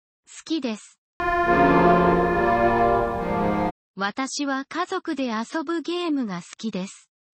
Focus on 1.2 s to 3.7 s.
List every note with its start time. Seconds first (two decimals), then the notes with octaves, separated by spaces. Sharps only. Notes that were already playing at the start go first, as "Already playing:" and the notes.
Already playing: F4
1.44 D2 C#3 F3 A#3
2.31 A#2 G3 A#3
3.16 G#2 F3 A#3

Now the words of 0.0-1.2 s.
好きです。